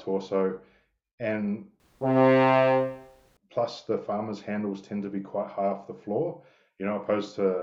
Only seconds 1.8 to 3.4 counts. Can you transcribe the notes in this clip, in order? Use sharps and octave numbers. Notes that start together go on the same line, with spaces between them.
C3